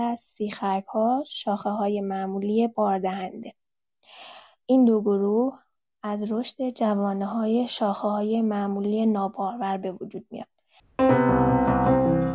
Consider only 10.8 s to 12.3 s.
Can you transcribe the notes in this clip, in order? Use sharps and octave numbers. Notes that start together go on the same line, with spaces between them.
C4
C3 B3
C2
C3
C2
C2 C4
E3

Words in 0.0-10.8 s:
از سیخک ها، شاخه های معمولی باردهنده. این دو گروه از رشد جوانه های شاخه های معمولی نابارور به وجود میاد.